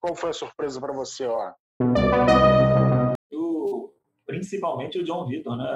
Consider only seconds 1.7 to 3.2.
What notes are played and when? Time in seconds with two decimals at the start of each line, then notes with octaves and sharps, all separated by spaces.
1.80 B2
1.95 C2 D5
2.12 B3
2.28 C2 D#5
2.44 C2
2.60 C2
2.75 C2
2.91 B2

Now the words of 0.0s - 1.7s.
Qual foi a surpresa para você, ó?